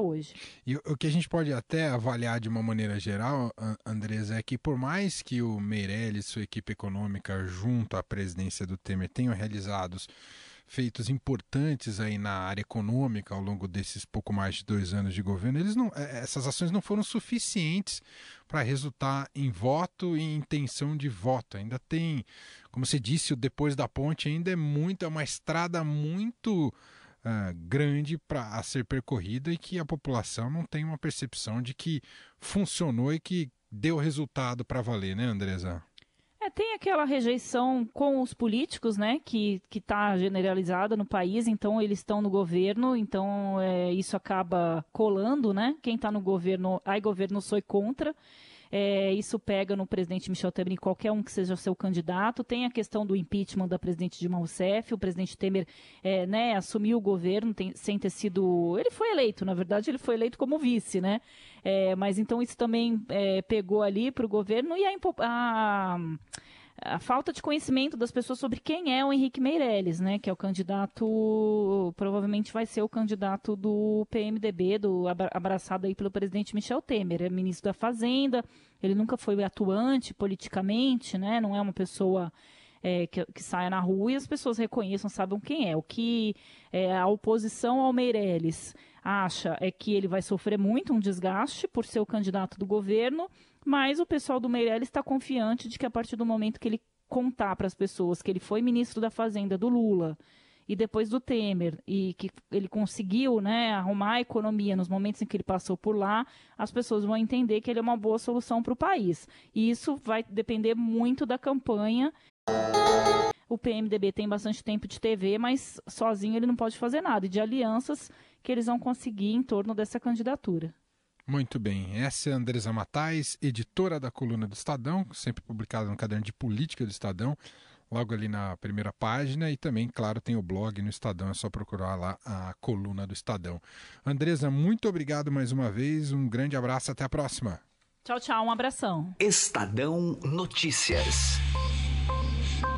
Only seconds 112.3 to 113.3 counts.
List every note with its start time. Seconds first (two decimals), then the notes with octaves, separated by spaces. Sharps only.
112.48 A2
112.74 G#4
112.86 A2 A4
113.06 G#4